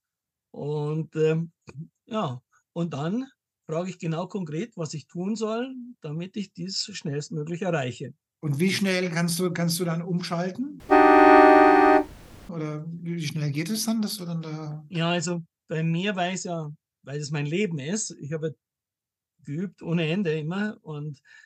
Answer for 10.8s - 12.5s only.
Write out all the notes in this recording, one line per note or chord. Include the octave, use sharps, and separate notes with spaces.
D4 D#4 F#4 G4 D#5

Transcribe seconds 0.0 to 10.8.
Und ähm, ja, und dann frage ich genau konkret, was ich tun soll, damit ich dies schnellstmöglich erreiche. Und wie schnell kannst du, kannst du dann umschalten?